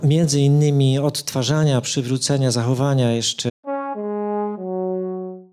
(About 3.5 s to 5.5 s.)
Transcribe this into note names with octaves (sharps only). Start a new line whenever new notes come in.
C#4
G#3
F#3